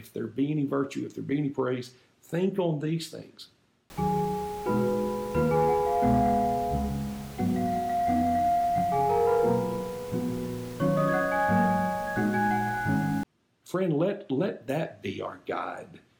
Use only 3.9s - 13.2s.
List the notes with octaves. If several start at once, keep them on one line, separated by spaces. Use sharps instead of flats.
D#2 D#3 F#3 G#4 G#5
B2 G#3 D#4 F#4 B4 B5
D#2 D#3 A#3 F4 B4 B5
G#4 G#5
F#5
F5
C#2 B2 G#3 B3 F#5
F5
F#5
C#2 C#3 G#3
G#2 F#3 B3 F#4 F#5
F5
F#5
F5
F2 F3 B3 D#4 F#5
F5
F5
F5
F#2 C#3 F3 F#5
G#4 G#5
A#4 A#5
B4 B5
B2 F#3 A#3 F4
A#2 F3 B3 F#4
D#3 F#3 C#4 F4 C#5 C#6
D#5 D#6
G#6
F#5 F#6
G#5 G#6
G#2 F#3 A#3 G#5 G#6
G#6
A#2 G#3 D#4 F#4 F#5 F#6
G#5 G#6
F#5 F#6
F#5 F#6
G#2 D#3 G#3 C#4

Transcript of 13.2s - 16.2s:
Friend, let, let that be our guide